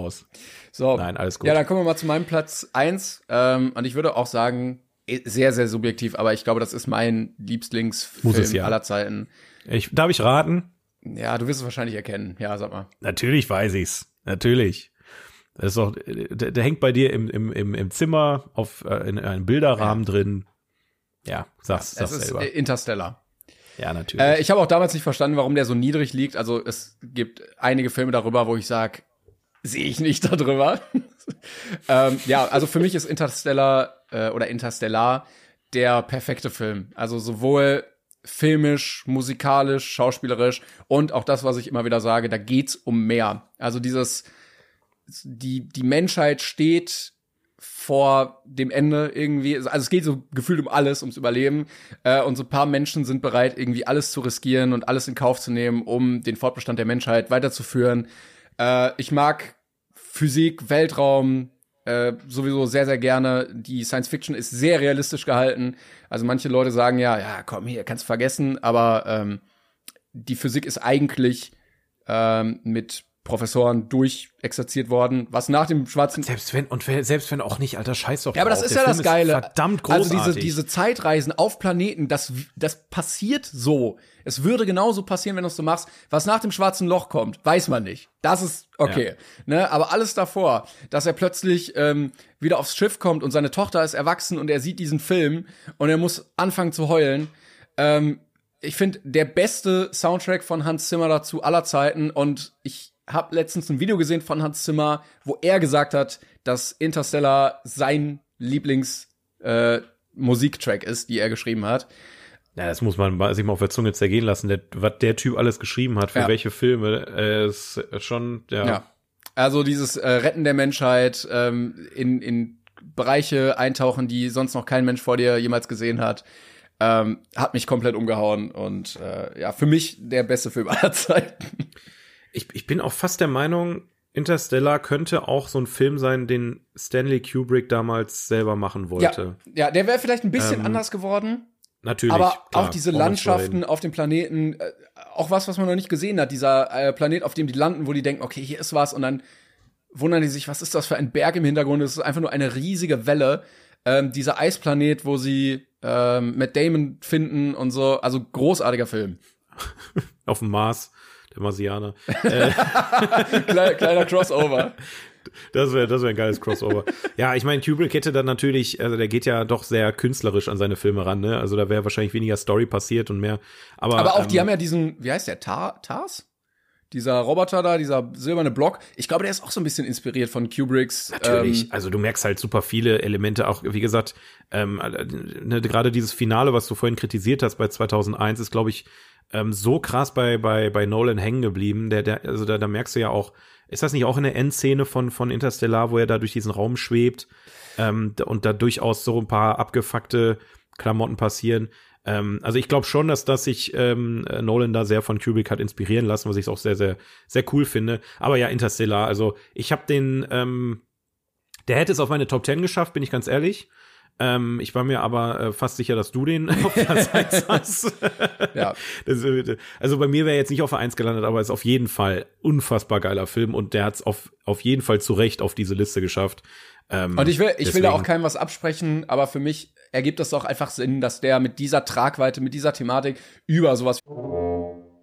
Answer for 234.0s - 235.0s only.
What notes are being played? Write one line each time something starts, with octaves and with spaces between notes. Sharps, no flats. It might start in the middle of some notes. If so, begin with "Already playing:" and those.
D3
B2
C#3
F2